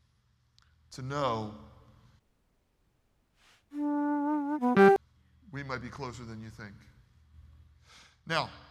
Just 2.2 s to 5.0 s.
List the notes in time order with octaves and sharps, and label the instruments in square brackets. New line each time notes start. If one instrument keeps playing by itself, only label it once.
[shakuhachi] D4
B3
[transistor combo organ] G3 [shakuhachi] G4